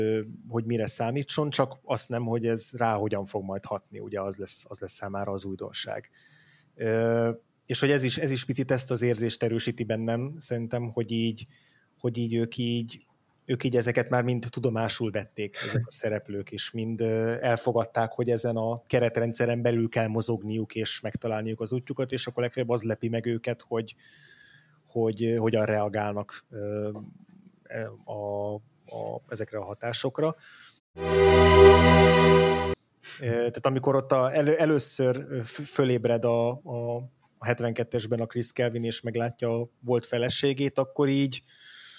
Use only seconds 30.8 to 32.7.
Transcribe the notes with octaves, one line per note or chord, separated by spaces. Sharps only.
E2 G4 B4 D#5 B5 C7